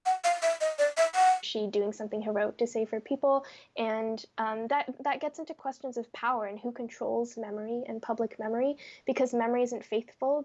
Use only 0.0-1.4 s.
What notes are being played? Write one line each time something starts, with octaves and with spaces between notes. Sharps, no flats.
F#5
F5
E5
D#5
D5
E5
F#5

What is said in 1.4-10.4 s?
she doing something heroic to save her people? And um, that that gets into questions of power and who controls memory and public memory, because memory isn't faithful,